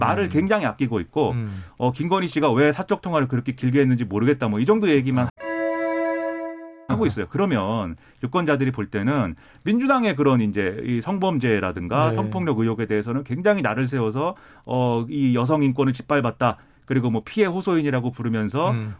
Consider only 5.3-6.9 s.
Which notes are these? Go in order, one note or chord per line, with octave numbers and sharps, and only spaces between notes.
E4 C#5